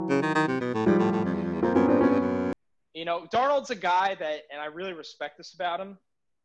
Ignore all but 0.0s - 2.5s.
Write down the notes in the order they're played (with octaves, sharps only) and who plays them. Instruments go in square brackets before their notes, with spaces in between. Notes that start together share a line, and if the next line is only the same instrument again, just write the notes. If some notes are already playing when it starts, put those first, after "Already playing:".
Already playing: [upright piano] E3 F#3
[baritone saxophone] C#3
D#3
D#3
C3
B2
A2
[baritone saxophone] G#2 [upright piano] F3 G3
[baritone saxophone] A2
A2
F2
E2
F2
E2
[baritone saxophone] F2 [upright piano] A#3 C4
[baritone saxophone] F#2 [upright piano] B3 C#4
[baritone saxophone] G2 [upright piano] C4 D4
[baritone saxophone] F#2 [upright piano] B3 C#4
[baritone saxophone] G2
F#2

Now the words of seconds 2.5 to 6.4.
you know, Darnold's a guy that, and I really respect this about him.